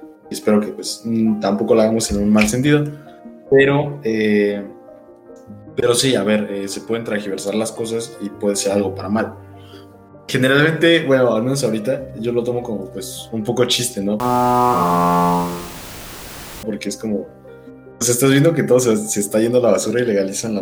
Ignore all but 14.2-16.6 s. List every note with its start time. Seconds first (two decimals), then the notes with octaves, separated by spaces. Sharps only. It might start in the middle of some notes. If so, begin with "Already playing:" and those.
Already playing: B2
14.74 F2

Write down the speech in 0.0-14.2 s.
Espero que pues mm, tampoco lo hagamos en un mal sentido. Pero, eh, pero sí, a ver, eh, se pueden transversar las cosas y puede ser algo para mal. Generalmente, bueno, al menos ahorita, yo lo tomo como pues un poco chiste, ¿no?